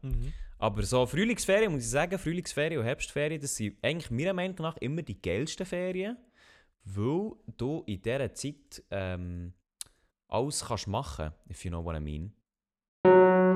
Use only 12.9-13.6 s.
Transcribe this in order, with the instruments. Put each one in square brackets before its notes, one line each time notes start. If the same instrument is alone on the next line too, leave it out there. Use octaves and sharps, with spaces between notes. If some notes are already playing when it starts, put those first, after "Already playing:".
[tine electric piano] F#3